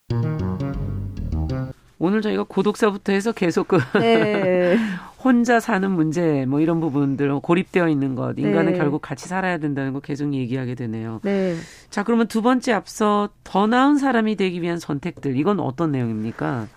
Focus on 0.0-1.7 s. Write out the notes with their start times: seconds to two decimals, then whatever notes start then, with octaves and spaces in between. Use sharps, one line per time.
0.10 A#2
0.23 D#3
0.39 F#2
0.60 C#3
0.74 G1
1.17 D#1
1.32 D#2
1.49 C3